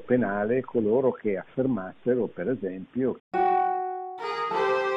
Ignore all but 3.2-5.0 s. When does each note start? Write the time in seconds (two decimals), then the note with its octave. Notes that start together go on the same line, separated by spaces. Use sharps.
3.34 F#4 G5
4.18 G#4 A#4
4.51 G4 A4 C5